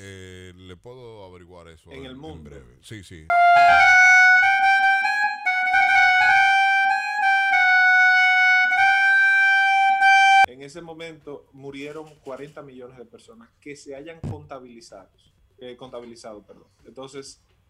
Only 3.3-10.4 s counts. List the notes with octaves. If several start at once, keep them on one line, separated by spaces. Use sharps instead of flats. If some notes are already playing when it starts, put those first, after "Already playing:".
Already playing: F5
G#5
G5
F#5
G5
G5
G5
G#5
F#5
F#5
G5
F#5
G5
F#5
G#5
G5
G#5
G5
F#5
F#5
G5
G5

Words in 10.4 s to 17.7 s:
En ese momento murieron 40 millones de personas que se hayan contabilizado. eh, contabilizado, perdón. Entonces,